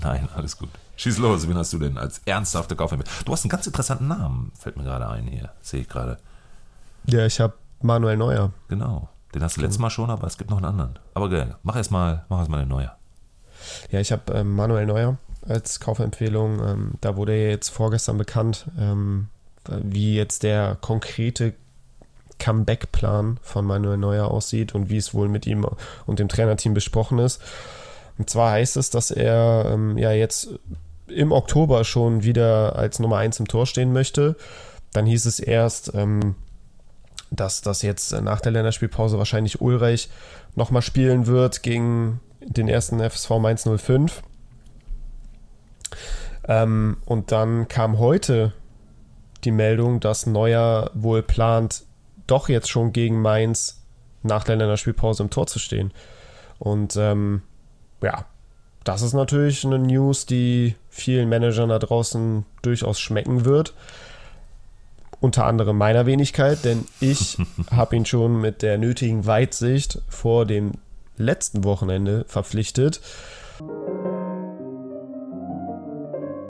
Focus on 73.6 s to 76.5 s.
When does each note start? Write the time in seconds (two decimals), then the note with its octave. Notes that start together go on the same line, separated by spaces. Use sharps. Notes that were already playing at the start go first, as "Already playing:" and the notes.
Already playing: D#3
73.68 G#3 A#4
73.81 C#5
73.87 F#3 C5
73.95 B4
74.05 F#3 C5
74.13 D#5
74.22 D#4
74.41 D#4
74.59 C3
74.77 C3
74.90 D5
74.95 C4 D#5
75.13 C4 D#5
75.31 F#2 E5
75.40 F5
75.49 D#3 F#5
75.58 F5
75.67 A#3 D#5
75.85 D3 E5
75.96 D#5
76.04 D3 D5
76.13 C5
76.21 G2 C#5